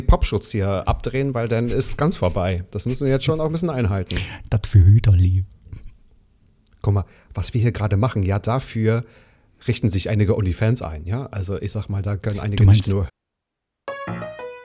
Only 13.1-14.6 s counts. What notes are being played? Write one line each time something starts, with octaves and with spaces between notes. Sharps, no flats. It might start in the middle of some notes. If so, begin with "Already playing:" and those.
C#5
A#1
D#5
B4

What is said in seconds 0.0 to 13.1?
Popschutz hier abdrehen, weil dann ist es ganz vorbei. Das müssen wir jetzt schon auch ein bisschen einhalten. Das für Hüterli. Guck mal, was wir hier gerade machen, ja, dafür richten sich einige OnlyFans ein, ja. Also ich sag mal, da können einige nicht nur